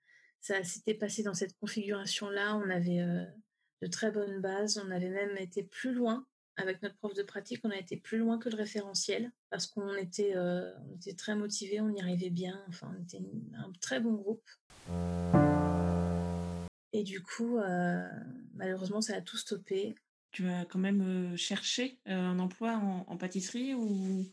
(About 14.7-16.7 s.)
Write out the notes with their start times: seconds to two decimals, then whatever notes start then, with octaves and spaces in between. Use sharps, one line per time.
14.87 F2
15.33 D3 D4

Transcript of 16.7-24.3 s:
Et du coup, euh, malheureusement, ça a tout stoppé. Tu as quand même euh, cherché un emploi en, pâtisserie ou?